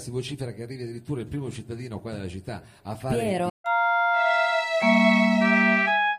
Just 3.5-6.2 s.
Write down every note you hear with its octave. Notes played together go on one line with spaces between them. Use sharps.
F5 A#5
E5
G3 A#3 C#6
G4
G#5